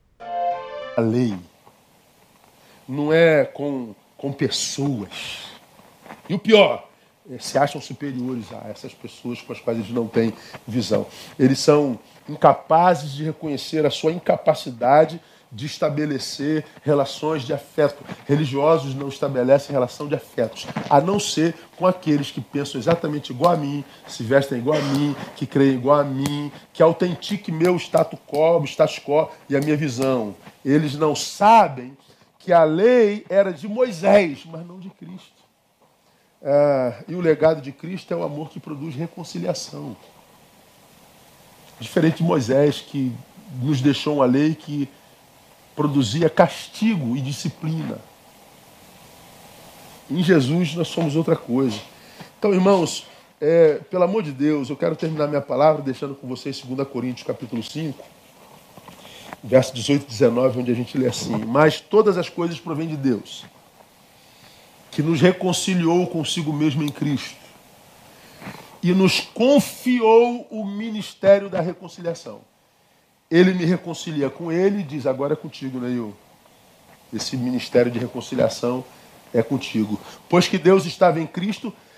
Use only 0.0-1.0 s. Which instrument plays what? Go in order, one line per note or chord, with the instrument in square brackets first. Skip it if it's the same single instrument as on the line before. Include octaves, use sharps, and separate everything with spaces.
[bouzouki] A#3 D4 F4 A4 [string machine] C5
[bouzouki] F3 A3 D4 [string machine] D5
[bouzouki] C4